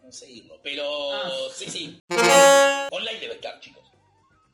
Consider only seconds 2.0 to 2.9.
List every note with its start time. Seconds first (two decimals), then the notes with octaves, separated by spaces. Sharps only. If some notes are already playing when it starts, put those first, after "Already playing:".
2.11 F3
2.16 A#3
2.22 F3
2.28 C#4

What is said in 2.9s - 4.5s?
online debe estar, chicos.